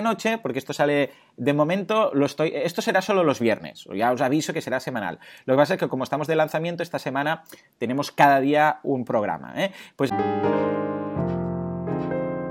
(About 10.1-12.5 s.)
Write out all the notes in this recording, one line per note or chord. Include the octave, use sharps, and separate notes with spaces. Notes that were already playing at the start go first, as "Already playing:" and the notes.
Already playing: G#2 G3 D4 G4
G#4
D#3 G#3 D4 A#4
C5
A#4
F2 C3 F3 A#3
D3 F3 C4 D#4 G#4
C5